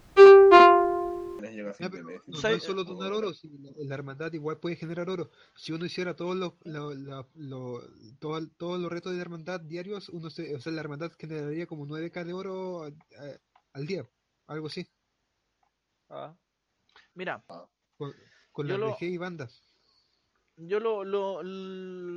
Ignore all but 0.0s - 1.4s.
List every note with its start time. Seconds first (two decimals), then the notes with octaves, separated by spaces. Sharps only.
0.17 G4
0.51 F4